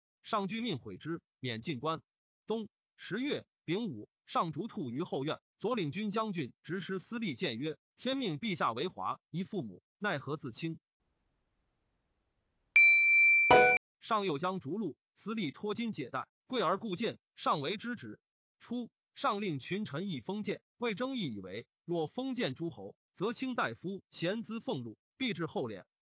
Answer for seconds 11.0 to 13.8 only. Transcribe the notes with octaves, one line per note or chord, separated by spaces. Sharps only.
D7
B4 F#5 B5